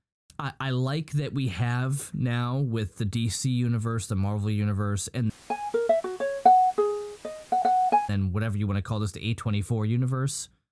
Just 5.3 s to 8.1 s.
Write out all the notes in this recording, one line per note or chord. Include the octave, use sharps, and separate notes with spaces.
G#5
A#4
E5
F#4
C#5
F#5
G#4
D#5
F#5
F#5
G#5